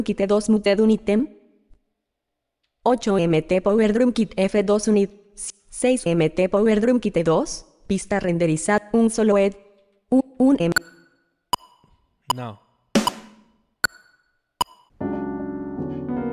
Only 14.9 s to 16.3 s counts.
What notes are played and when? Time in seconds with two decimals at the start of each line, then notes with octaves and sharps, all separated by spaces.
15.00 C#2 C#3 F#3 D4
15.13 D4
15.39 D4
15.77 E2 D3 F#3 C#4
16.08 B3
16.17 A#3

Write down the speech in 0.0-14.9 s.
Kit 2 muted un ítem. 8 MT Power Drum Kit F2 unit. 6 MT Power Drum Kit 2, pista renderizada, un solo ed. Un, un M. No.